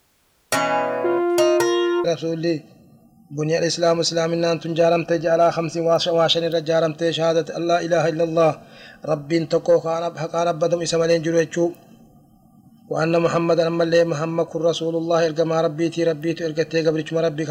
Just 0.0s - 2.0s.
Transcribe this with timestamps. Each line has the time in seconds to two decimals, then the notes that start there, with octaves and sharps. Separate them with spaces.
0.52 B2 E3 C#4
1.04 F4
1.38 D#4
1.60 A#4